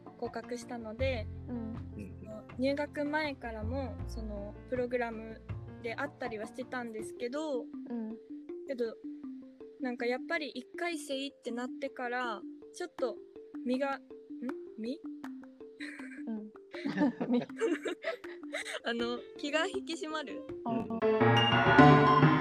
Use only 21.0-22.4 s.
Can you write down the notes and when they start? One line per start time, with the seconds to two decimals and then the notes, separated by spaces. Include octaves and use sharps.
21.02 A3
21.20 A#2
21.37 F7
21.52 B1
21.66 D#2
21.78 D3
21.90 A3
22.07 C6
22.22 D#3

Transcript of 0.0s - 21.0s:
合格したので、うん。うん入学前からもそのプログラムであったりはしてたんですけど、うんけど なんかやっぱり1回生ってなってから ちょっと身がん？身？あの気が引き締まる